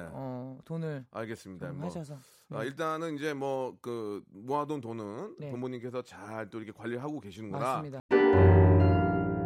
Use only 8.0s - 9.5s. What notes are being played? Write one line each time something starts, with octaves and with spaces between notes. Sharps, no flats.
A#3 B3 D4 G4 A4 B4
A1 F#2
F5